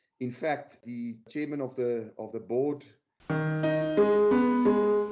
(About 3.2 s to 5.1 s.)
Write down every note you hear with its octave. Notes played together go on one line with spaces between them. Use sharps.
D#3
D#4
G#3
B3
G#3